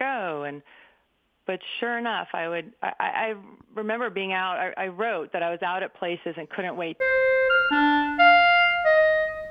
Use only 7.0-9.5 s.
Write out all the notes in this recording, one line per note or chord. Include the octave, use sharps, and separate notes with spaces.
C5
F6
D4
F5
D#5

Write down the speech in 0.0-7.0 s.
go and but sure enough i would i, I remember being out I, I wrote that i was out at places and couldn't wait